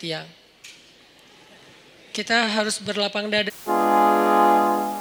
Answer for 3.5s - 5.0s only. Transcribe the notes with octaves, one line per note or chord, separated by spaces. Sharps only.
G#3 B3 D4 F4 G#4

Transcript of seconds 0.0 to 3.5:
tiang. Kita harus berlapang dada